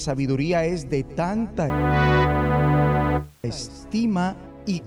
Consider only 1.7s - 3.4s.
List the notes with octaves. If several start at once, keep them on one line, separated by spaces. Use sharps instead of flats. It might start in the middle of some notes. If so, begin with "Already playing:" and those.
Already playing: D2 D3 B3
F#4 B4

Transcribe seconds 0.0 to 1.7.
sabiduría es de tanta